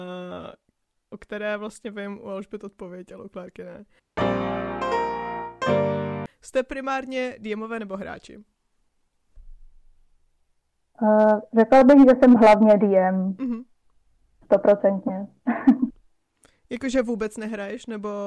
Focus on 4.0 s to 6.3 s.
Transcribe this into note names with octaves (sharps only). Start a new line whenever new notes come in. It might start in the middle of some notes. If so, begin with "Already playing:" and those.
A#1 A#2 G3 C4 D5
C5
A#4
C5
G2 D3 G3 A#3 D5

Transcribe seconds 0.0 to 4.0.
o které vlastně vím u Alžbět odpověď, ale u Klárky ne.